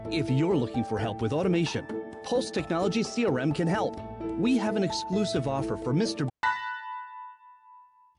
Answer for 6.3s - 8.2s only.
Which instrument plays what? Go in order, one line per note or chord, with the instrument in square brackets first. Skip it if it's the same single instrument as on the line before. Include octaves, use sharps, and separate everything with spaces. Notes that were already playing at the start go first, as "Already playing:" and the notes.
[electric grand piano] A5 B5 F#6 A#6 B6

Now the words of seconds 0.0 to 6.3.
If you're looking for help with automation, Pulse Technology CRM can help. We have an exclusive offer for Mr.